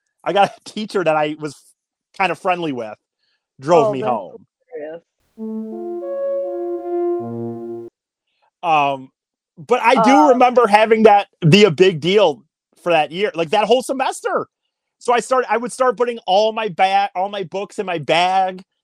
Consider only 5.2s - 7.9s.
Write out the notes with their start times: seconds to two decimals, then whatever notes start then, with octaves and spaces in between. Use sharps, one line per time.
5.38 A3
5.72 F4
6.02 C#5
6.44 F4
6.79 F4
7.21 A#2
7.56 F4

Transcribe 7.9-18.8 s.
Um, but I do Um, remember having that be a big deal for that year, like that whole semester. So I started. I would start putting all my bag, all my books in my bag